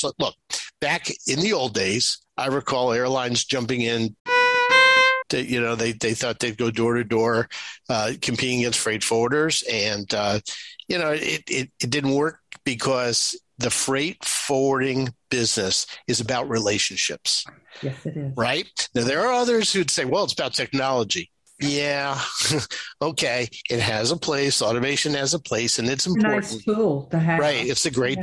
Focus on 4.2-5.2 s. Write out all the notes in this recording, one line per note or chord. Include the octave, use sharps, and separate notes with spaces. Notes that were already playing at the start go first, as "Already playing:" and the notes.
B4
C5